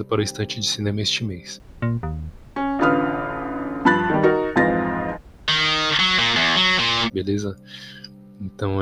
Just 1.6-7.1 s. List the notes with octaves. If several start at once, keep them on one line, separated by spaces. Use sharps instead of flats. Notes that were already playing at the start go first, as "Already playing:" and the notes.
A#2
D#2
C#4
A1 D3 F4 B4 D#6 F6
G2 F3 B5 F#6 A6
D#3 G3
D#4 F#4 A#4
F2 G#2 E3 F4 A6 A#6
D#3
F#3
A#2
E2
F#3
A#2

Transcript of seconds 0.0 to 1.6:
para o estante de cinema este mês,